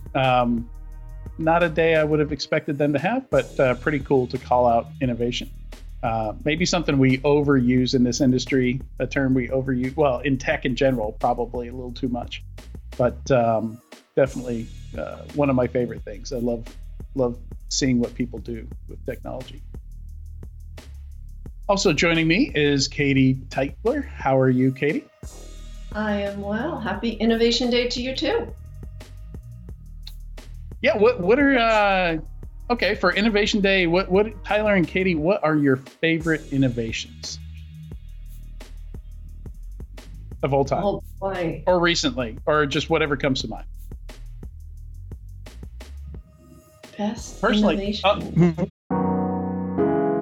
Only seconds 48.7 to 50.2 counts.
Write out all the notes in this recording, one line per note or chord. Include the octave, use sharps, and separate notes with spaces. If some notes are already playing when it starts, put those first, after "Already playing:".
F#2 D#3 F#3 B3 F#4
C#3 E3 G#3